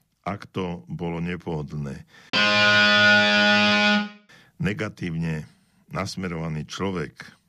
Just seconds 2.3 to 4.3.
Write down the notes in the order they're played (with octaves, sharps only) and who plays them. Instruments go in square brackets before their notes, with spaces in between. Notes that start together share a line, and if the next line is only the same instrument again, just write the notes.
[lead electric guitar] G#3 C5